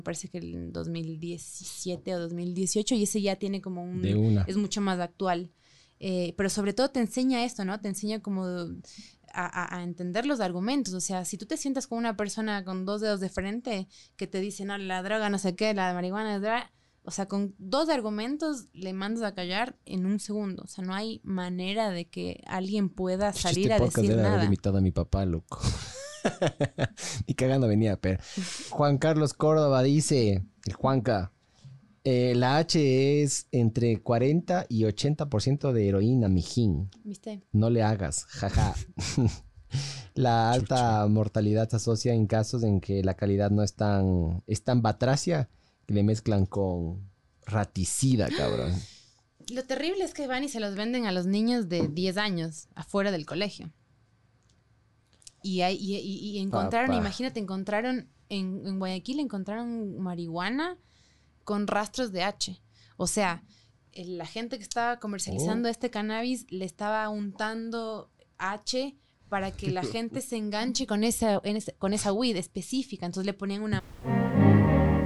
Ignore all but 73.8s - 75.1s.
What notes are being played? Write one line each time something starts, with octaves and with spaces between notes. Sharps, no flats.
C3 G3 A#3
G#2 D#3 G3 C#4 G4
D#2 D#3 G3 A#3 C#4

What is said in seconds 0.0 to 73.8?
parece que en 2017 o 2018 y ese ya tiene como un... De una. Es mucho más actual. Eh, pero sobre todo te enseña esto, ¿no? Te enseña como a, entender los argumentos. O sea, si tú te sientas con una persona con dos dedos de frente que te dice, no, la droga no sé qué, la marihuana es droga. O sea, con dos argumentos le mandas a callar en un segundo. O sea, no hay manera de que alguien pueda salir este a decir nada. invitado a mi papá, loco. y cagando venía, pero Juan Carlos Córdoba dice, el Juanca, eh, la H es entre 40 y 80% de heroína, mijín. ¿Viste? No le hagas, jaja. la alta mortalidad se asocia en casos en que la calidad no es tan, es tan batracia que le mezclan con raticida, cabrón. Lo terrible es que van y se los venden a los niños de 10 años afuera del colegio. Y, hay, y, y- y encontraron, Papá. imagínate, encontraron en, en Guayaquil, encontraron marihuana con rastros de H. O sea, la gente que estaba comercializando este cannabis le estaba untando H para que la gente se enganche con esa, en con esa weed específica. Entonces le ponían una